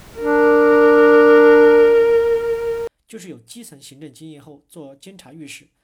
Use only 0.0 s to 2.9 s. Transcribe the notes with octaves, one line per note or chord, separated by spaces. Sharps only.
D4 A#4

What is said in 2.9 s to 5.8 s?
就是有基层行政经验后做监察御史，